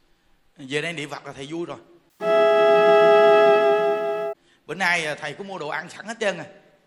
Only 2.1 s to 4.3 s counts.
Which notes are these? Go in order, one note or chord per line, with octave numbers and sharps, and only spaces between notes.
G#4 E5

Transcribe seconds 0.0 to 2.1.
Về đây niệm phật là thầy vui rồi.